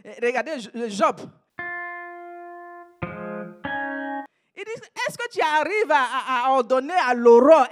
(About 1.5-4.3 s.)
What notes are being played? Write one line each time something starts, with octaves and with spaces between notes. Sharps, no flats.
F4
F3 G#3
C#4 D#4 G#5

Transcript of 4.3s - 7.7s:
Il dit, est-ce que tu arrives à, ordonner à l'aurore?